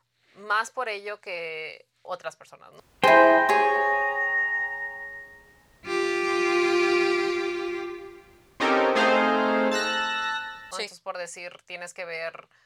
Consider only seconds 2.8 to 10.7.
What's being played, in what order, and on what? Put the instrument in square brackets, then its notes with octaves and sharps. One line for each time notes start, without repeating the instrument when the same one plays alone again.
[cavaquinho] E4 G#4 [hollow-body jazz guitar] C5 [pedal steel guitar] G5 [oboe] A#5
[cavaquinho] G#4 C#5
[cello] F4 G4
[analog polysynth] C4 C#4 D#4 G4 A4 A#4
A3 C4 D#4 G#4 C5 F5
A5 E6 F#6 A#6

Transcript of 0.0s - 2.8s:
más por ello que otras personas, ¿no?